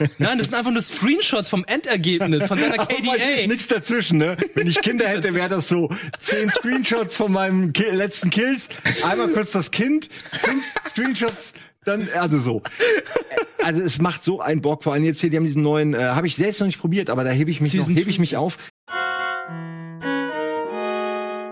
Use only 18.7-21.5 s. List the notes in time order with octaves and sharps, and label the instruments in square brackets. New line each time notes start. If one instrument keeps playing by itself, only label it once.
[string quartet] F#4 C5 F5 C#6 F#6
E3
C#4 B4 F#6
D#4 A#4
A3 F#4 G#4 D#5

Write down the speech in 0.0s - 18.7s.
Nein, das sind einfach nur Screenshots vom Endergebnis, von seiner KDA. Nichts dazwischen, ne? Wenn ich Kinder hätte, wäre das so zehn Screenshots von meinem Ki letzten Kills, einmal kurz das Kind, fünf Screenshots, dann also so. Also es macht so einen Bock. Vor allem jetzt hier, die haben diesen neuen, äh, habe ich selbst noch nicht probiert, aber da hebe ich mich noch, hebe ich mich auf.